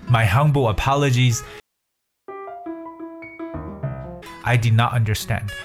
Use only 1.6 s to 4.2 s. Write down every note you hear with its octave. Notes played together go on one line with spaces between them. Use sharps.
G4
F5
E4
B5
E4
C#7
E4
D#2
G3
C2
F3